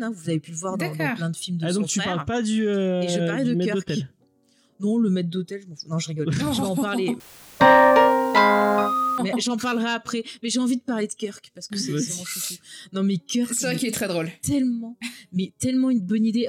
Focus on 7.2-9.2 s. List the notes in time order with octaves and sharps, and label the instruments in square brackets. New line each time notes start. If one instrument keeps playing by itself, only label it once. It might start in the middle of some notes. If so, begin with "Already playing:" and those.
[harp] C4 [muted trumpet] D5 [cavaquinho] A#5
[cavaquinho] A#4
[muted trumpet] G#3 [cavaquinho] C5 F5 B5
[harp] D#6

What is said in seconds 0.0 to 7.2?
hein, vous avez pu le voir dans, plein de films de Ah, son donc tu frère. parles pas du. euh, Et je parlais du de Kirk. Non, le maître d'hôtel, je m'en fous. Non, je rigole. je vais en parler.